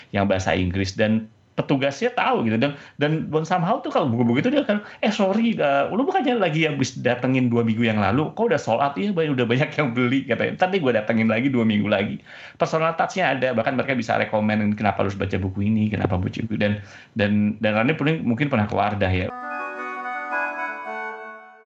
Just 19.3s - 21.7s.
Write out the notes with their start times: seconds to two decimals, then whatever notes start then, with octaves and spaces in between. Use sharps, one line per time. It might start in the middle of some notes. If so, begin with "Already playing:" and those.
Already playing: B3
19.41 D4
19.50 G#5
19.59 F#4
19.77 B3 F#5
19.95 B3
20.04 F#5
20.13 D4
20.31 E4 G#5
20.49 E4
20.58 F#5
20.67 A3
20.85 A3 F#5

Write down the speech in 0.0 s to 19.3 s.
yang bahasa Inggris. Dan petugasnya tahu gitu. Dan dan Bon somehow tuh kalau buku-buku itu dia kan eh sorry uh, lu bukannya lagi habis datengin dua minggu yang lalu? Kok udah sold out? Ya udah banyak yang beli katanya. Tadi gue datengin lagi dua minggu lagi. Personal touchnya ada bahkan mereka bisa rekomend kenapa harus baca buku ini kenapa baca buku dan dan dan Rani pun mungkin pernah keluar dah ya.